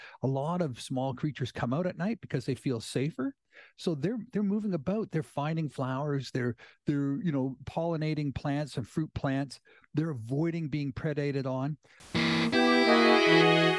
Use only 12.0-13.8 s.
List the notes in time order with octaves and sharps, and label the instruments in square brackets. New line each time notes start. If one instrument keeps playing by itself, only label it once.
[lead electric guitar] E3 A#3
[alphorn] B3 [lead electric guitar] E4 [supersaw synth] G4
[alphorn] A#3 [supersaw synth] F#4 G#4 D#5
[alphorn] E3